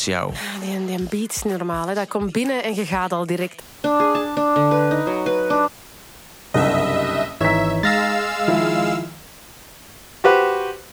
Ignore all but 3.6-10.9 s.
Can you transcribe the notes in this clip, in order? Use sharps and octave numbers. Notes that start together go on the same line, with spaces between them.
D4
G#4
A5
D4
D3
B4
D#4
F#3
B4
D4
F#1 C2 G2 D#5 E5
G#1 E3 D#4 C#5 E5 A#5 B6
G#3 F5 E6 A6 A#6
D#3 F3 E4
F#4 G4 B4 C5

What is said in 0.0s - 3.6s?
jou? Die, die beat is normaal. Hè. Dat komt binnen en je gaat al direct.